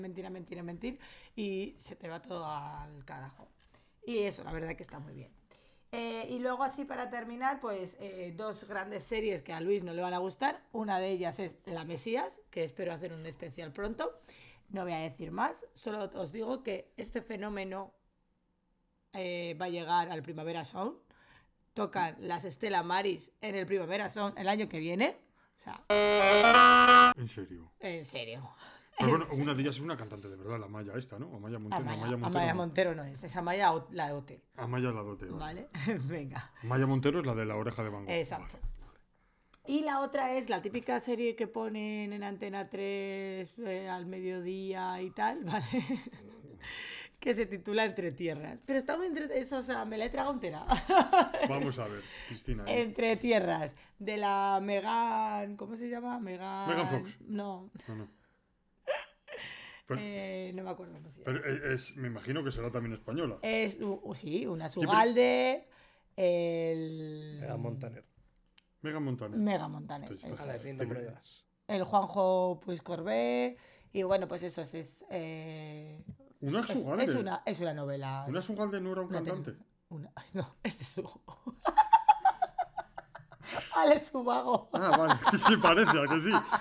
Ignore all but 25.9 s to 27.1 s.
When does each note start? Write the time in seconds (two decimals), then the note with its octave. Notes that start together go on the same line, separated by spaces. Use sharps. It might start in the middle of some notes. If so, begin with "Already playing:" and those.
Already playing: G#3
26.20 G3
26.31 G#3
26.43 A#3
26.54 B3
26.88 B3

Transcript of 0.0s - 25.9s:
mentir, a mentir, a mentir, y se te va todo al carajo. Y eso, la verdad que está muy bien. Eh, y luego así para terminar, pues eh, dos grandes series que a Luis no le van a gustar. Una de ellas es La Mesías, que espero hacer un especial pronto. No voy a decir más, solo os digo que este fenómeno eh, va a llegar al Primavera Sound. Tocan las Estela Maris en el Primavera Sound el año que viene. O sea,